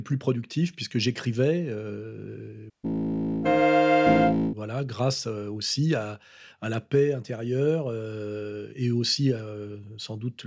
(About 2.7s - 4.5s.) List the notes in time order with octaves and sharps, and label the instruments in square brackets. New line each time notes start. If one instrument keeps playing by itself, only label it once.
[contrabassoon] A1
[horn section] D#3 C5 F5
[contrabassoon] A1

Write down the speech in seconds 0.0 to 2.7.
le plus productif puisque j'écrivais, euh,